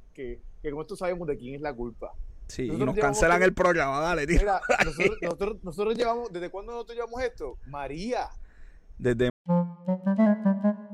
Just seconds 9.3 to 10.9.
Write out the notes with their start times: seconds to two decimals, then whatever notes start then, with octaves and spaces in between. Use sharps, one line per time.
9.48 F3
9.87 F#3
10.06 G3
10.18 A3
10.26 G#3
10.45 G3
10.64 G#3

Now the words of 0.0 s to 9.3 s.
que, que, con esto sabemos de quién es la culpa. Sí, y nos cancelan el programa, dale, tío. Mira, nosotros, nosotros llevamos, ¿desde cuándo nosotros llevamos esto? María. Desde